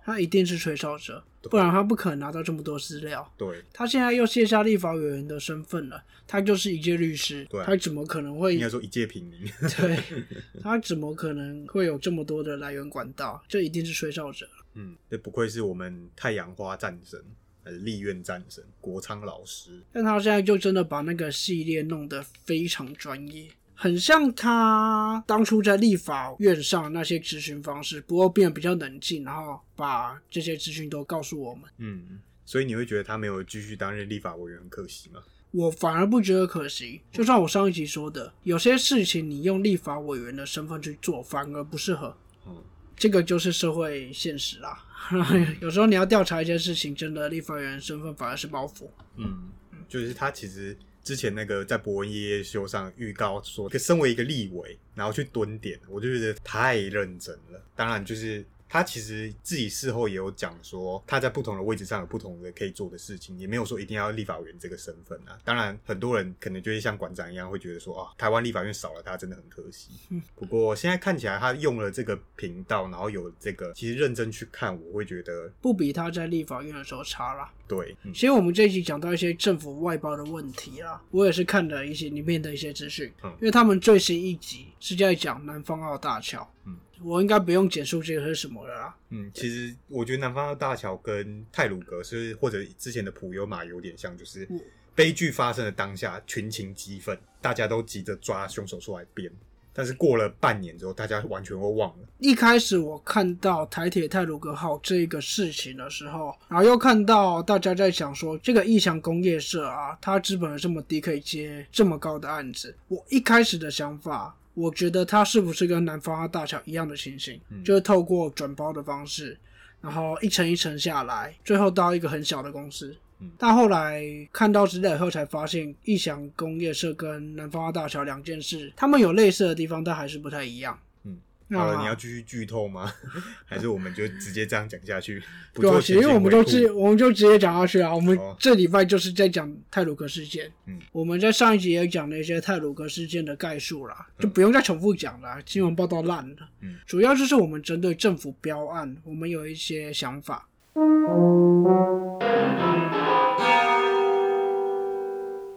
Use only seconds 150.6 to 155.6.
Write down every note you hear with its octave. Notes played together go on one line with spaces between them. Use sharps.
D#4
F3
F#3
G#2 A#4 B4 F5
C#2 C3 G3
F2 F3 D#4 E4
E3
D4 G#4 A4
C5 G5 B5
G3 A#3 B3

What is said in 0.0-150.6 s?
他一定是吹哨者，不然他不可能拿到这么多资料。对，他现在又卸下立法委员的身份了，他就是一介律师，对啊他怎么可能会应该说一介平民。对？他怎么可能会有这么多的来源管道？这一定是吹哨者。嗯，这不愧是我们太阳花战神，还是立院战神国昌老师。但他现在就真的把那个系列弄得非常专业，很像他当初在立法院上那些咨询方式，不过变得比较冷静，然后把这些资讯都告诉我们。嗯，所以你会觉得他没有继续担任立法委员很可惜吗？我反而不觉得可惜，就像我上一集说的，有些事情你用立法委员的身份去做，反而不适合。嗯，这个就是社会现实啦。有时候你要调查一件事情，真的立法委员身份反而是包袱。嗯，就是他其实之前那个在博文夜夜秀上预告说，可身为一个立委，然后去蹲点，我就觉得太认真了。当然，就是他其实自己事后也有讲说，他在不同的位置上有不同的可以做的事情，也没有说一定要立法委员这个身份啊。当然，很多人可能就会像馆长一样，会觉得说啊，台湾立法院少了他真的很可惜。不过现在看起来，他用了这个频道，然后有这个，其实认真去看，我会觉得不比他在立法院的时候差啦。对，嗯其实我们这一集讲到一些政府外包的问题啦，我也是看了一些里面的一些资讯，嗯因为他们最新一集是在讲南方澳大桥，嗯，我应该不用简述这个是什么了啦。嗯，其实我觉得南方的大桥跟泰鲁格是或者之前的普悠玛有点像，就是嗯悲剧发生的当下，群情激愤，大家都急着抓凶手出来编。但是过了半年之后，大家完全会忘了。一开始我看到台铁泰鲁格号这个事情的时候，然后又看到大家在想说这个义祥工业社啊，它资本额这么低，可以接这么高的案子。我一开始的想法，我觉得它是不是跟南方澳大桥一样的情形，就是透过转包的方式，然后一层一层下来，最后到一个很小的公司。但后来看到资料以后，才发现义祥工业社跟南方澳大桥两件事，他们有类似的地方，但还是不太一样。好了，你要继续剧透吗？还是我们就直接这样讲下去？不对啊，做其实我们就直接我们就直接讲下去啊。我们哦这礼拜就是在讲泰鲁格事件。嗯，我们在上一集也讲了一些泰鲁格事件的概述啦，就不用再重复讲了。新闻报道烂了。嗯，主要就是我们针对政府标案，我们有一些想法。